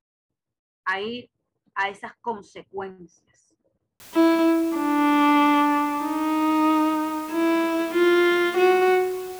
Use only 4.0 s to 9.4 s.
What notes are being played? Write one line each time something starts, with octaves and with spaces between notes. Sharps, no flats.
E4
D4
D#4
E4
F4
F#4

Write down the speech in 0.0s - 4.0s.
a ir a esas consecuencias.